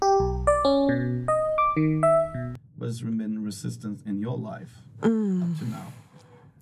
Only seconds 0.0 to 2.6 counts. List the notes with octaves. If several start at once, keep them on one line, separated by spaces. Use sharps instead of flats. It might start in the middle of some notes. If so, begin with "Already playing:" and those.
G4
B1
D5
C#4
B2
D#5
D6
D#3
E5
B2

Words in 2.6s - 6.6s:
what has been resistance in your life up hmm. to now?